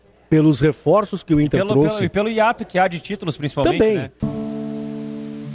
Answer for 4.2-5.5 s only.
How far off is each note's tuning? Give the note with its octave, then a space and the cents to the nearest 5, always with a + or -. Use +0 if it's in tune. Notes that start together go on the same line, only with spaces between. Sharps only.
D3 -25 A3 +0